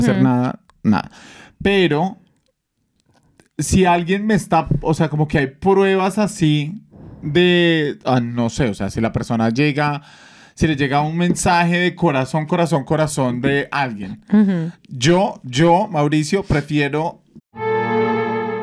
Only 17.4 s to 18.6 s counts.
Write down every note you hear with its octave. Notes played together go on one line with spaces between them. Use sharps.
A#2 G3 A#3 G#4 A4